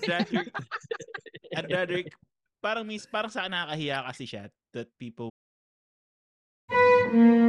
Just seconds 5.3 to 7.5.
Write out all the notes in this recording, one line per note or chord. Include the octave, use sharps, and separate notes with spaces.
B4
A#3